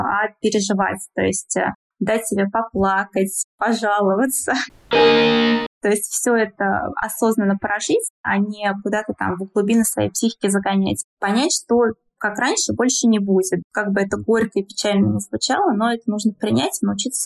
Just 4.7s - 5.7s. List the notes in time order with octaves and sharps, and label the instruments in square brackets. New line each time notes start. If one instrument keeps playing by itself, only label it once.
[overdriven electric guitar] A#3 D#5 [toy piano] D4 A#4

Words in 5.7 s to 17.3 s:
То есть все это осознанно прожить, а не куда-то там в глубины своей психики загонять. Понять, что как раньше, больше не будет. Как бы это горько и печально не звучало, но это нужно принять и научиться с